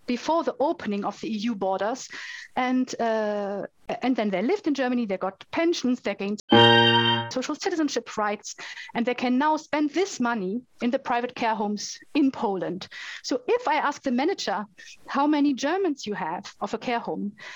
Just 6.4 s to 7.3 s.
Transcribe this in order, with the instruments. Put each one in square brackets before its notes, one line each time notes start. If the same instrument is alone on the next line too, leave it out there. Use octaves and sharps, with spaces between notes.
[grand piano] A#2 [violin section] A#5 G6